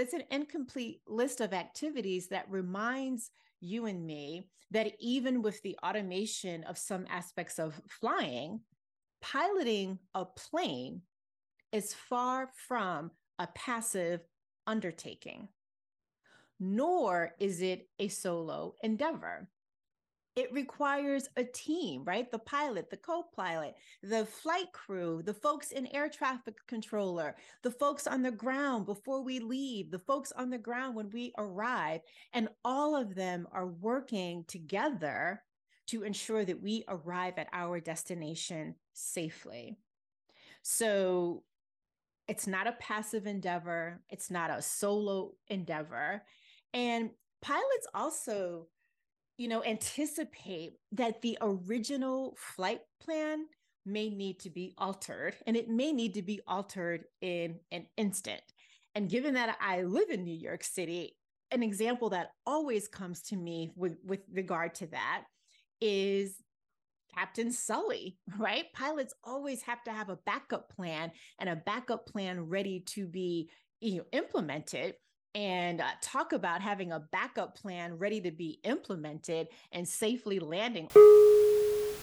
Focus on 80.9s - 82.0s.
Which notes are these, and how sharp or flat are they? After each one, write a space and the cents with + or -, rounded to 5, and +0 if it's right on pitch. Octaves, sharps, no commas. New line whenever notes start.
G#4 +15